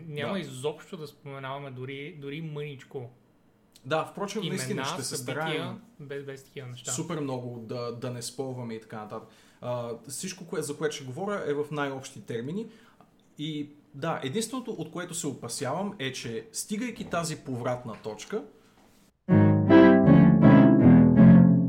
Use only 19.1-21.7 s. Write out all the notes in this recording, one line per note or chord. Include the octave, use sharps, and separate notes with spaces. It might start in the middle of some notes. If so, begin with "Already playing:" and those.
G#2 D#3 F#3
G3 C4 E4 G4
D#2 D3 F3 A3 C#4
C3 D#3 G#3 C#4 E4
E2 B2 G#3
C3 F3 A3 C#4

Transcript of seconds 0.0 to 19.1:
Няма Да. изобщо да споменаваме дори, дори мъничко. Да, впрочем, наистина Имена, ще се стараем без, без такива неща. супер много да, да не спълваме и така нататък. А, всичко, кое, за което ще говоря, е в най-общи термини. И да, единственото, от което се опасявам, е, че стигайки тази повратна точка,